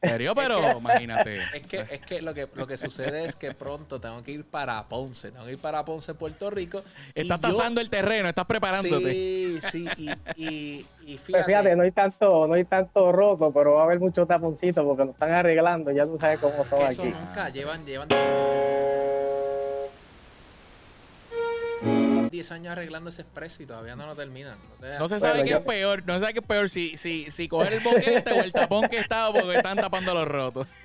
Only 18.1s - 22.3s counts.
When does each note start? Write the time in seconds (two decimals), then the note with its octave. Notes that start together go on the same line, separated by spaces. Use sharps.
18.11 G#4 C5 C#5 F5
21.33 A#4
21.84 A#2 C#4 E4 G#4